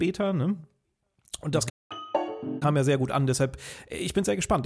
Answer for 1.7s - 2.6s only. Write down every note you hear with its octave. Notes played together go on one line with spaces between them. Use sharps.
D#6 F#7
D#4 F4 C#5 F#5 A5
A4
C3 D#3 A3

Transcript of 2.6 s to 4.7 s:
kam ja sehr gut an. Deshalb, ich bin sehr gespannt.